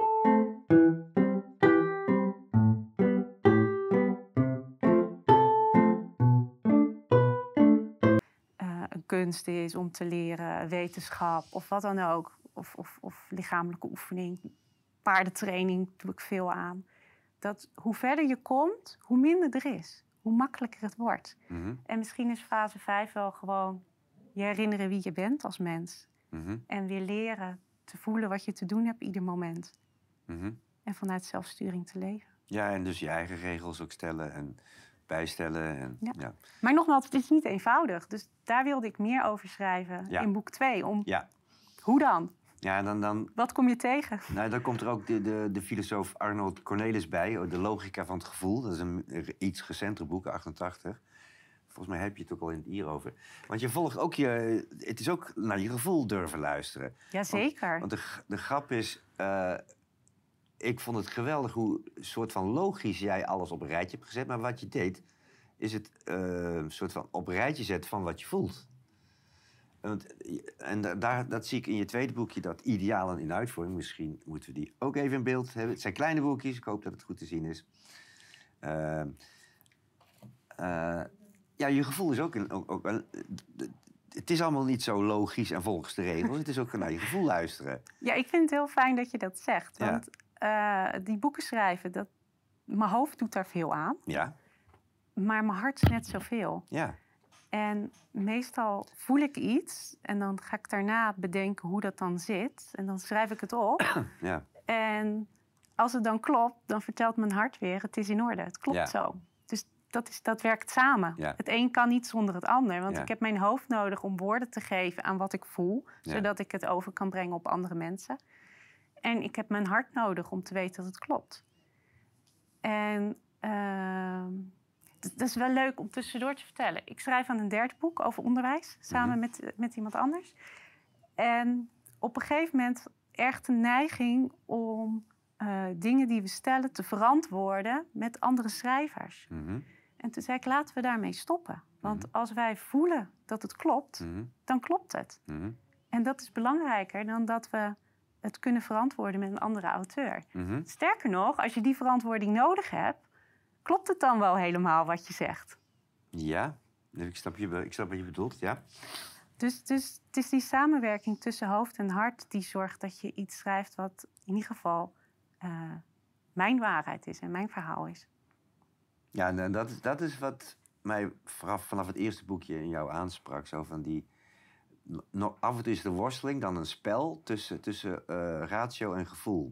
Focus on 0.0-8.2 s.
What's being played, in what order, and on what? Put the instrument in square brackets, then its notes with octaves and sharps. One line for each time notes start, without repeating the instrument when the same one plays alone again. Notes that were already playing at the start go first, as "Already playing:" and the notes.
Already playing: [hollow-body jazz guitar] A4
A3 C4
E3
G3 C4
E3 G4
G3 C4
A2
G3 B3
A2 G4
G3 B3
C3
F3 A3 C4
C3 A4
F3 A3 C4
B2
A3 D4
B2 B4
A3 D4
A2 C5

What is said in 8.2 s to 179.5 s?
eh, een kunst is om te leren, wetenschap of wat dan ook. Of, of, of lichamelijke oefening, paardentraining doe ik veel aan. Dat hoe verder je komt, hoe minder er is. Hoe makkelijker het wordt. Mhm, En misschien is fase 5 wel gewoon je herinneren wie je bent als mens. mhm, En weer leren te voelen wat je te doen hebt ieder moment. mhm. En vanuit zelfsturing te leven. Ja, en dus je eigen regels ook stellen en bijstellen. En, ja. Ja. Ja. Maar nogmaals, het is niet eenvoudig. Dus daar wilde ik meer over schrijven Ja. in boek 2. Om Ja, hoe dan? En dan, dan, Wat kom je tegen? nou, dan komt er ook de, de, de filosoof Arnold Cornelis bij. oh, De logica van het gevoel. Dat is een iets recenter boek, 88. Volgens mij heb je het ook al in het hier over. Want je volgt ook je... Het is ook naar je gevoel durven luisteren. Jazeker. Want de, g- de grap is... eh, ik vond het geweldig hoe soort van logisch jij alles op een rijtje hebt gezet. Maar wat je deed, is het een soort van op een rijtje zetten van wat je voelt. Want, en da- daar, dat zie ik in je tweede boekje, dat idealen in uitvoering. Misschien moeten we die ook even in beeld hebben. Het zijn kleine boekjes, ik hoop dat het goed te zien is. Eh, eh, ja, je gevoel is ook, ook, ook een- het is allemaal niet zo logisch en volgens de regels. Het is ook naar je gevoel luisteren. Ja, ik vind het heel fijn dat je dat zegt. Ja. Want eh, die boeken schrijven, dat, mijn hoofd doet daar veel aan. Ja, Maar mijn hart is net zoveel. ja, En meestal voel ik iets en dan ga ik daarna bedenken hoe dat dan zit. En dan schrijf ik het op. ja. En als het dan klopt, dan vertelt mijn hart weer: het is in orde, het klopt Ja. zo. Dus dat, is, dat werkt samen. Ja. Het een kan niet zonder het ander. Want ik heb mijn hoofd nodig om woorden te geven aan wat ik voel, zodat ik het over kan brengen op andere mensen. En ik heb mijn hart nodig om te weten dat het klopt. En ehm, dat is wel leuk om tussendoor te vertellen. Ik schrijf aan een derde boek over onderwijs, samen Mhm. met, met iemand anders. En op een gegeven moment erg de neiging om eh, dingen die we stellen te verantwoorden met andere schrijvers. Mhm, En toen zei ik, laten we daarmee stoppen. Want als wij voelen dat het klopt, mhm, dan klopt het. mhm, En dat is belangrijker dan dat we het kunnen verantwoorden met een andere auteur. mhm. Sterker nog, als je die verantwoording nodig hebt, klopt het dan wel helemaal wat je zegt. Ja, ik snap, je, ik snap wat je bedoelt, ja. Dus, dus het is die samenwerking tussen hoofd en hart die zorgt dat je iets schrijft wat in ieder geval eh, mijn waarheid is en mijn verhaal is. Ja, en, dat, is- dat is wat mij vanaf, vanaf het eerste boekje in jou aansprak. Zo van die, nog, af en toe is de worsteling dan een spel tussen, tussen eh, ratio en gevoel.